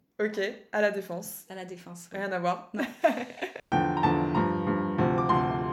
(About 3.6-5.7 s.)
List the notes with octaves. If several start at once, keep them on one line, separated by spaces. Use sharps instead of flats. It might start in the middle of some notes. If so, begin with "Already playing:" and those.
E2 D3 F3 G5
A#5
E2 D3 F3 A5
G2 F3 A#5
G2 F3
D2 C3 F3
D6
D2 C3 F3 C6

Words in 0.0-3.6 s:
Ok, à la défense. À la défense. Rien à voir.